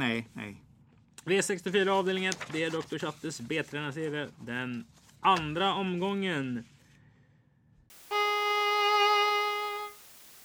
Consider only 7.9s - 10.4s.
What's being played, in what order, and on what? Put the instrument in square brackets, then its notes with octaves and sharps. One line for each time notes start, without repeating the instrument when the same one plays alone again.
[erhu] G#4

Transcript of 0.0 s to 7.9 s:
nej. nej. V64 avdelning 1. Det är Dr. Chattes B-tränarserie. Den andra omgången.